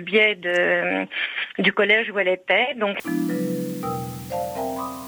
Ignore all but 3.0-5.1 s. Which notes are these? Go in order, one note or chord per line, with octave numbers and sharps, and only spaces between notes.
F3 G#3 B3 D4 E4
C#3 F#3 B4
E2 B2 A#4 G5 E6
C5 D5 F5 A5
C4 A#4 E5 G5 G#5 A#5
B5 C6 D6 D#6